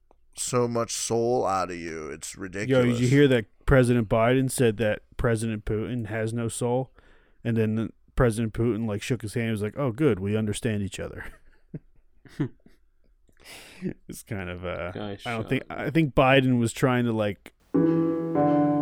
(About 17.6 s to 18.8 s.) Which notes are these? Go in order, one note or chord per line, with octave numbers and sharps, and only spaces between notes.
E3
D3